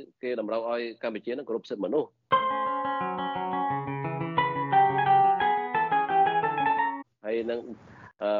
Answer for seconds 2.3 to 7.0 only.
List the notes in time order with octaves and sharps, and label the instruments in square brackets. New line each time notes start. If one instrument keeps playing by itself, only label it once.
[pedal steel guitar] A3 C5 C6
C#4
C#4
C#4
F#3
C#4
F#3
C#4
C#3
C#3
E3
E3
C#3 B4 B5
C#3
F#3 G4 G5
C#3
G#5
F#3 G4 G5
F#3
B3 G#4 G#5
B3
E3 A4 A5
C#4 G#4 G#5
E3 G4 G5
E3 G#4 G#5
D3 A4 A5
C#4 G#5
A4 A5
C#4 A#5